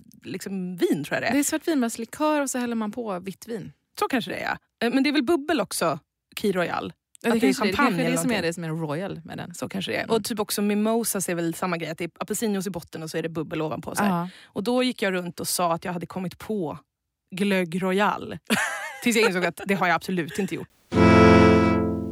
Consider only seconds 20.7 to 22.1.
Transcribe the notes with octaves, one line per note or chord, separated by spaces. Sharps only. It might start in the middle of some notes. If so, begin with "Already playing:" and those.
F2 A2 E4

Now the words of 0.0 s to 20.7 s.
liksom, vin tror jag det är. Det är svartvinbärslikör och så häller man på vitt vin. Så kanske det är ja. Eh, Men det är väl bubbel också, Key Royal? Ja, Att det, kanske, det, champagne kanske är det som är det som är royal med den. Så kanske det är. Och typ också mimosas är väl samma grej, att det är apelsinjuice i botten och så är det bubbel ovanpå. Så. Ja. Och då gick jag runt och sa att jag hade kommit på glögg royal. Tills jag insåg att det har jag absolut inte gjort.